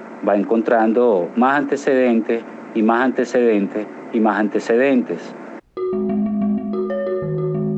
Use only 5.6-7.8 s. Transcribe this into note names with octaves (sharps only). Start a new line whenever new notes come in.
F#4
G#3
G#3
G#3
G#3
G#3
F#4
C#5
F#4
D#3
F#4
G#3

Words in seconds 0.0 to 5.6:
va encontrando más antecedentes y más antecedentes y más antecedentes.